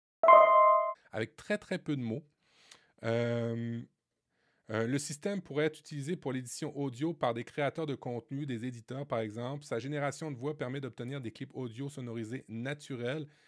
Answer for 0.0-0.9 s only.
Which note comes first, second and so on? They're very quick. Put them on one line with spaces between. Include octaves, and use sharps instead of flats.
E5 C6 D#5